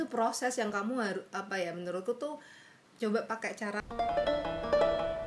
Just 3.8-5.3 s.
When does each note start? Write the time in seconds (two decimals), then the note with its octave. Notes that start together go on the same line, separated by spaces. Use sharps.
3.91 A#3
3.99 F5
4.09 E3
4.17 D5
4.27 D4 E5
4.45 E3
4.63 A#3
4.73 D5
4.81 E3 E5
4.99 E3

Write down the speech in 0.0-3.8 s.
proses yang kamu harus apa ya menurutku tuh coba pakai cara